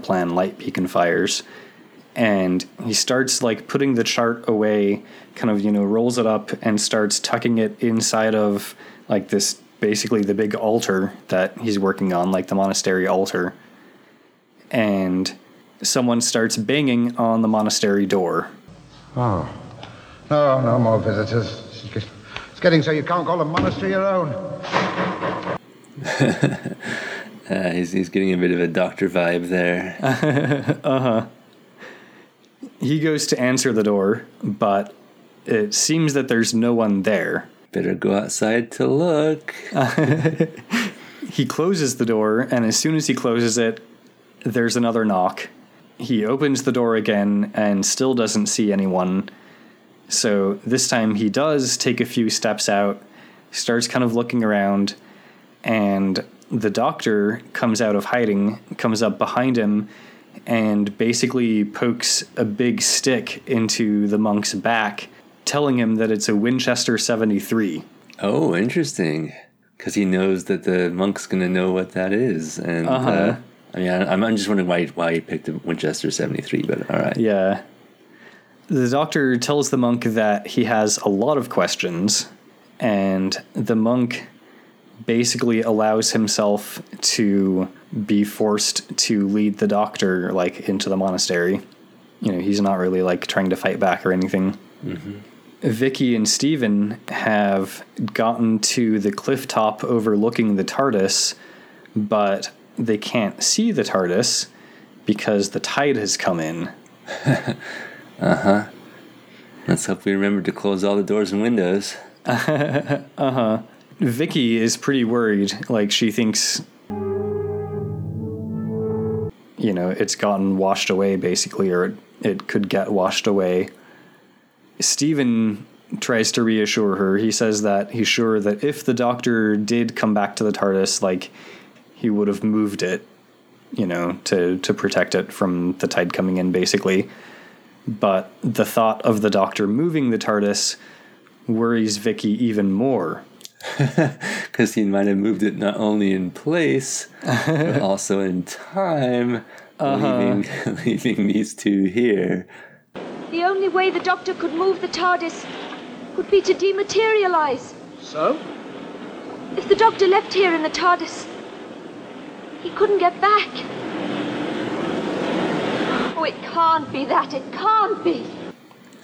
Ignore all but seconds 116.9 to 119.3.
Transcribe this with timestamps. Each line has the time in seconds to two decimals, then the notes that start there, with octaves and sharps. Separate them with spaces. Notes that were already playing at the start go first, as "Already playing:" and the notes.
Already playing: G2 G#3 G4 G#4
117.05 D#3
117.41 G2
117.78 A2
118.13 A3
118.49 E3 A4
118.85 A2 G#4